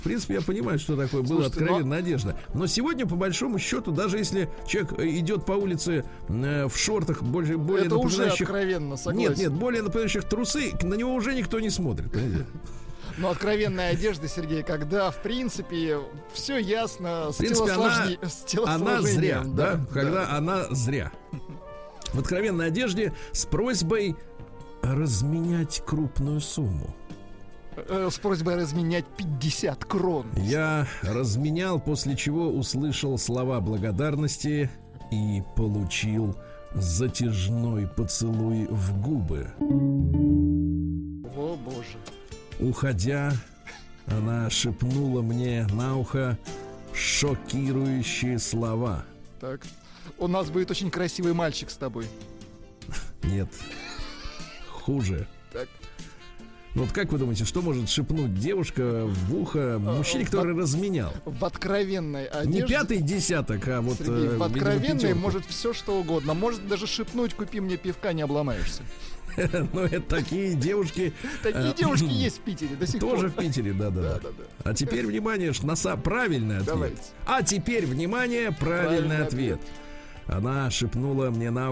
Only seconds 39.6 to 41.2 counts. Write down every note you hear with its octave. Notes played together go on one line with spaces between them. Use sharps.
D4
C#3 C#4
E2
D4
E2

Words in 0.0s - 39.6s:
в принципе, я понимаю, что такое была Слушайте, но- откровенная одежда. Но сегодня, по большому счету, даже если человек э, идет по улице э, в шортах больше, более Это уже напоминающих откровенно, согласен. нет, нет, более напоминающих трусы, на него уже никто не смотрит. понимаете? Но откровенная одежда, Сергей, когда, в принципе, все ясно с, В принципе, она, телосложни- с она зря, телосложением, да, когда она зря. В откровенной одежде с просьбой разменять крупную сумму. Э, С просьбой разменять 50 крон. Я разменял, после чего услышал слова благодарности и получил затяжной поцелуй в губы.